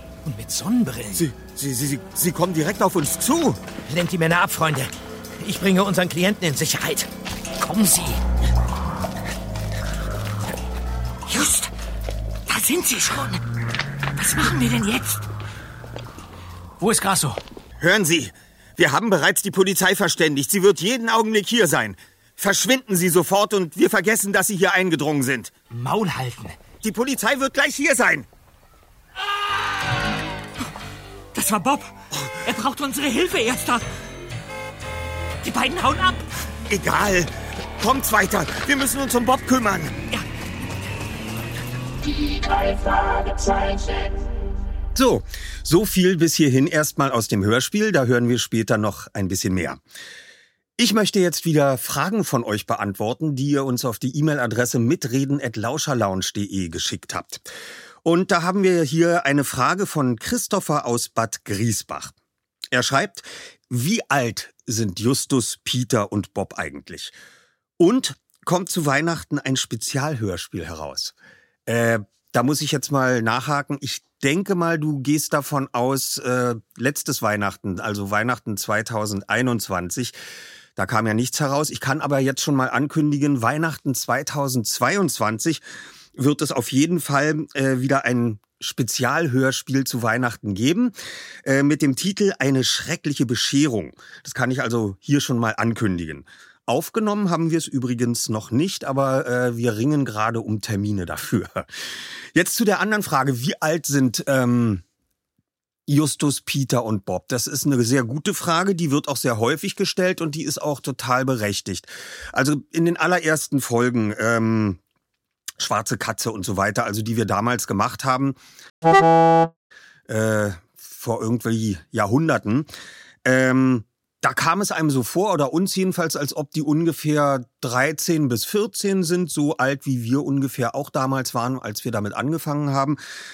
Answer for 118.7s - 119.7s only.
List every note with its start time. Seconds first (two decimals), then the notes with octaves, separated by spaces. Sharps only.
118.85 E3
118.93 G4
119.00 E3